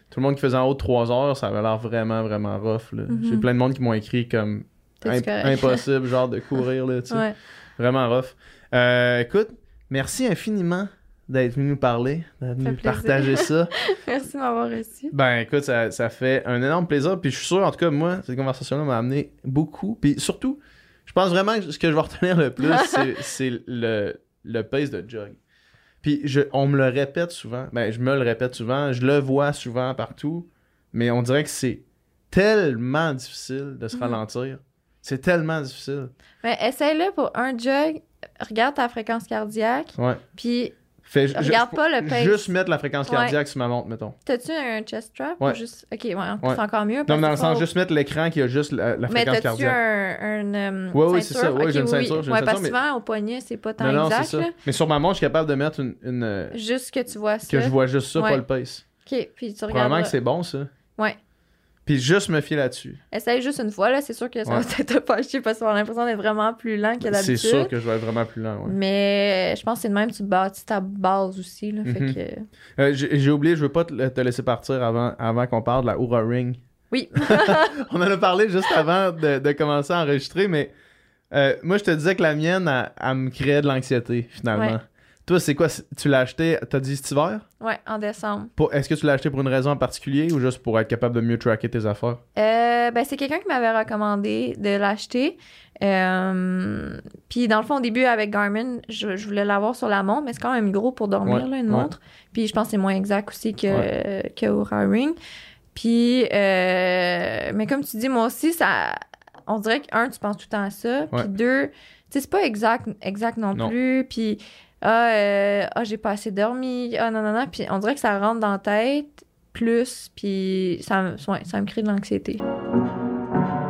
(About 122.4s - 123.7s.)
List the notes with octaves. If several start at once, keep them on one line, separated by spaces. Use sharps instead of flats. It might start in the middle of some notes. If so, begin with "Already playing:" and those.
Already playing: C2 A#2 A#3 C#4
B2 F#3 A#3
F#2 D3 F#3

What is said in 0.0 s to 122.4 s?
Tout le monde qui faisait en haut de 3 heures, ça avait l'air vraiment, vraiment rough, là. Mhm. J'ai plein de monde qui m'ont écrit comme imp- impossible, genre, de courir, là, tu sais. Ouais. Vraiment rough. Euh, écoute, merci infiniment d'être venu nous parler, d'être venu plaisir. partager ça. Merci de m'avoir reçu. Ben écoute, ça, ça fait un énorme plaisir. Puis je suis sûr, en tout cas, moi, cette conversation-là m'a amené beaucoup. Puis surtout, je pense vraiment que ce que je vais retenir le plus, c'est, le, le pace de jog. Puis je, on me le répète souvent. Ben, je me le répète souvent. Je le vois souvent partout. Mais on dirait que c'est tellement difficile de se Mhm. ralentir. C'est tellement difficile. Mais essaye-le pour un jog. Regarde ta fréquence cardiaque. Ouais. Puis, Fais, Regarde je- pas le pace. Juste mettre la fréquence Ouais. cardiaque sur ma montre, mettons. t'as-tu un chest strap? Ouais. Ou juste... Ok, ouais, c'est encore mieux. Non, mais dans le sens, faut- juste mettre l'écran qui a juste la, la Mais fréquence t'as-tu cardiaque. un, un, euh, Ouais, oui, c'est ça. Ok, j'ai une oui, ceinture, oui. une ceinture, parce que mais- souvent, au poignet, c'est pas tant Non, non, c'est exact. ça. Mais sur ma montre, je suis capable de mettre une. une, euh, Juste que tu vois ça. que je vois juste ça, pas le pace. Ok, puis tu Probablement regardes. que c'est bon, ça. Ouais. Puis juste me fier là-dessus. Essaye juste une fois, là. C'est sûr que ça Ouais. va peut-être te pas chier parce qu'on a l'impression d'être vraiment plus lent que C'est d'habitude. sûr que je vais être vraiment plus lent, ouais. Mais je pense que c'est de même, tu bâtis ta base aussi, là. Mhm. Fait que. Euh, J'ai j'ai oublié, je veux pas te, te laisser partir avant, avant qu'on parle de la Oura Ring. Oui. On en a parlé juste avant de, de commencer à enregistrer, mais euh, moi, je te disais que la mienne, elle, elle me créait de l'anxiété, finalement. Ouais. Toi, c'est quoi? Tu l'as acheté, t'as dit cet hiver? Ouais, en décembre. Pour- Est-ce que tu l'as acheté pour une raison en particulier ou juste pour être capable de mieux tracker tes affaires? Euh, ben, c'est quelqu'un qui m'avait recommandé de l'acheter. Euh, puis dans le fond, au début, avec Garmin, je, je voulais l'avoir sur la montre, mais c'est quand même gros pour dormir, Ouais, là, une ouais. montre. Puis je pense que c'est moins exact aussi que, que Oura Ring. Puis, euh, mais comme tu dis, moi aussi, ça, on dirait que, un, tu penses tout le temps à ça. Ouais. Puis deux, tu sais, c'est pas exact, exact non, Non. plus. Puis, ah, euh, ah, j'ai pas assez dormi. Ah, non, non, non. Puis on dirait que ça rentre dans la tête plus. Puis ça, ouais, ça me crée de l'anxiété.